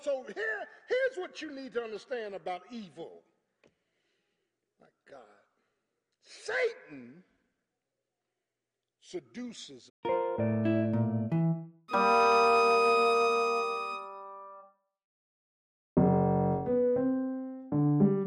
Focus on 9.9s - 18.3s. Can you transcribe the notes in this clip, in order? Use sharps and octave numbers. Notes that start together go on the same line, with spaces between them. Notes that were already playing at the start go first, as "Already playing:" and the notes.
F4 A#4 C5
A2 A3 D5
E4
A#2
E3
G3 A#3 D#6
F#1
B3
C4
D3
G3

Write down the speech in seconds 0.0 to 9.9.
so here, here's what you need to understand about evil. My God. Satan seduces